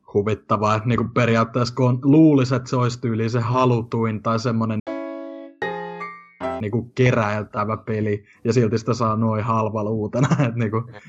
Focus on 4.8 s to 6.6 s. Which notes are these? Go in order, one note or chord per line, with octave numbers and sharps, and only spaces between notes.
C#4 E4
F3 G#4 A#6
D6 C7 C#7
F2 G4 E5 G5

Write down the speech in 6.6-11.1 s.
niinku keräiltävä peli, ja silti sitä saa noin halvalla uutena, että niinku,